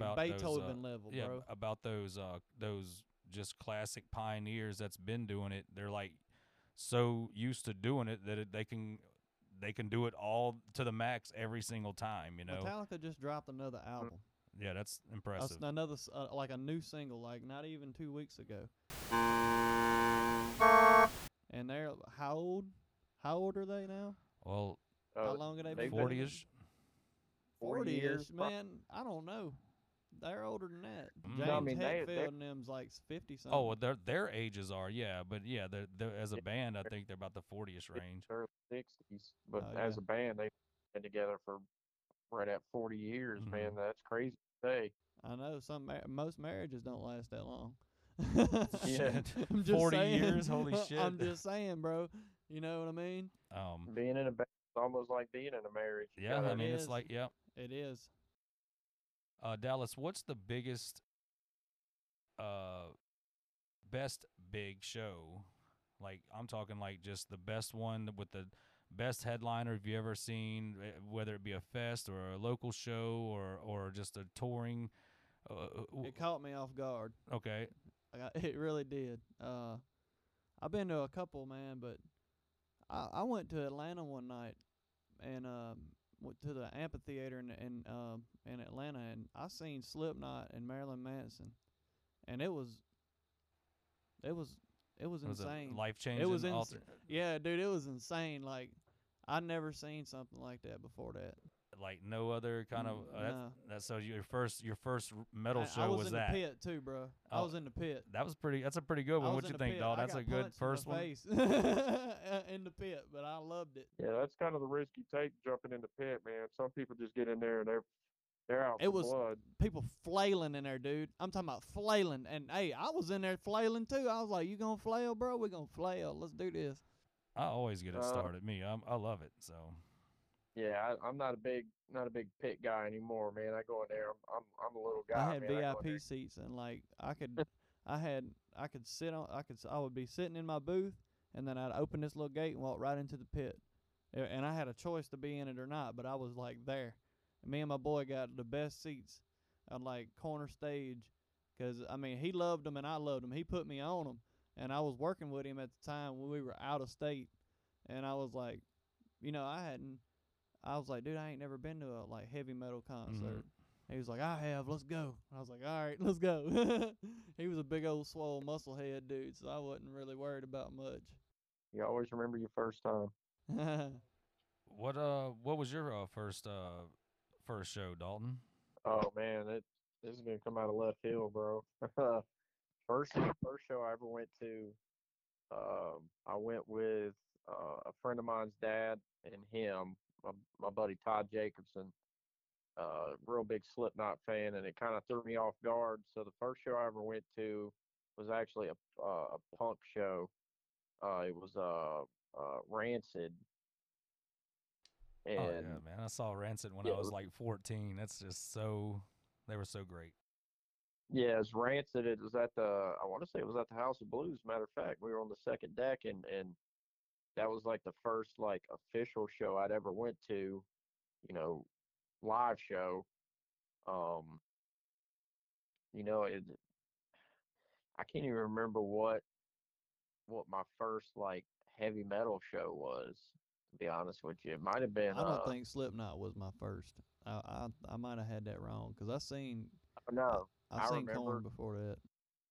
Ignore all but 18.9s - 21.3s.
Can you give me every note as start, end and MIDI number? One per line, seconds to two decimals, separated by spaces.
19.12 20.53 46
20.60 21.04 57
20.60 21.04 58
20.60 21.04 85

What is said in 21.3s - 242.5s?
And they're how old? How old are they now? Well, how Uh, long have they been? been- forty ish. 40 years, ish, man. I don't know. They're older than that. Mm. James No, I mean, Hetfield they- and them's like fifty something. Oh, well, their their ages are yeah, but yeah, they're, they're as a band, I think they're about the forty ish range. early sixties, but Oh, as yeah. a band, they've been together for right at forty years. Mhm. Man, that's crazy to say. I know some mar- most marriages don't last that long. Yeah. I'm just 40 saying. years? Holy shit. I'm just saying, bro. You know what I mean? Um, Being in a band is almost like being in a marriage. You yeah, gotta- I mean, it's like yeah. It is. Uh, Dallas, what's the biggest, uh, best big show? Like I'm talking like just the best one with the best headliner have you ever seen, eh, whether it be a fest or a local show or or just a touring. Uh, It caught me off guard. okay, Like, I- it really did. Uh, I've been to a couple, man, but I, I went to Atlanta one night and um, went to the amphitheater in in um in Atlanta, and I seen Slipknot and Marilyn Manson, and it was it was it was was insane. life changing? It was ins- yeah, dude, it was insane. Like I never seen something like that before. That like no other kind of Mm, uh, that's, no. that's so your first your first r- metal I, show I was, in that the pit too, bro. I Oh, was in the pit. that was pretty that's a pretty good I one was what in you the think pit. dog I that's got a good punched in the first one face in the pit, but I loved it. Yeah, that's kind of the risk you take jumping in the pit, man. Some people just get in there and they're they're out It for was- blood. People flailing in there, dude. I'm talking about flailing, and hey, I was in there flailing too. I was like, "You gonna flail, bro? We gonna flail. Let's do this." i always get it Uh, started me I'm, i love it so Yeah, I, I'm not a big not a big pit guy anymore, man. I go in there. I'm I'm, I'm a little guy. I had man. I go in there. VIP seats, and like I could, I had, I could sit on, I could, I would be sitting in my booth, and then I'd open this little gate and walk right into the pit, and I had a choice to be in it or not, but I was like there. And me and my boy got the best seats on like corner stage, 'cause I mean he loved them and I loved them. He put me on them, and I was working with him at the time when we were out of state, and I was like, you know, I hadn't. I was like, dude, I ain't never been to a like heavy metal concert. He was like, I have, let's go. I was like, all right, let's go. he was a big old swole muscle head dude, so I wasn't really worried about much. You always remember your first time. what uh what was your uh, first uh first show dalton Oh man, it this is gonna come out of left field, bro. first first show I ever went to, um, I went with uh, a friend of mine's dad and him, my, my buddy Todd Jacobson. Uh, real big Slipknot fan, and it kind of threw me off guard. So the first show I ever went to was actually a uh, a punk show. Uh, it was uh, uh, Rancid. And oh yeah man i saw rancid when Yeah, i was like 14 that's just so they were so great Yeah, it's Rancid. It was at the I want to say it was at the House of Blues. Matter of fact, we were on the second deck, and and that was like the first like official show I'd ever went to, you know, live show. Um, you know, it. I can't even remember what what my first like heavy metal show was. To be honest with you, it might have been. I don't uh, think Slipknot was my first. I I, I might have had that wrong because I seen No, I I seen remember- before that.